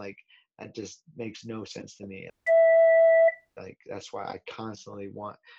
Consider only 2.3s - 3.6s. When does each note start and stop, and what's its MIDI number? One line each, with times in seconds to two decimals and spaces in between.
2.47 3.27 76